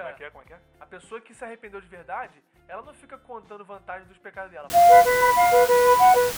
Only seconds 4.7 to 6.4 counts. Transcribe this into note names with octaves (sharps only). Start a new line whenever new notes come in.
F5
B4
B4
B5
F5
B4
B4
B5
F#5
B4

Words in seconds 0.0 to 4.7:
Como é que é? Como é que é? A pessoa que se arrependeu de verdade, ela não fica contando vantagem dos pecados dela.